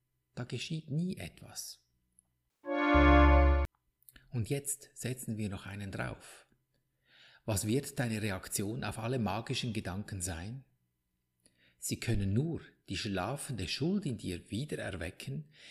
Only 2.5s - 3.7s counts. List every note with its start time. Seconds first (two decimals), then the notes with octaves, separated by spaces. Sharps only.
2.66 D4 F4 C#5
2.94 C#2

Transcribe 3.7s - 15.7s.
Und jetzt setzen wir noch einen drauf. Was wird deine Reaktion auf alle magischen Gedanken sein? Sie können nur die schlafende Schuld in dir wieder erwecken,